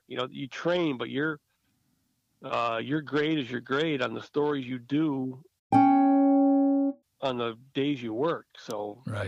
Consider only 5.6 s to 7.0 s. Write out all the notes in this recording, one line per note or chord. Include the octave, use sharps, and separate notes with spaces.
C#4 G5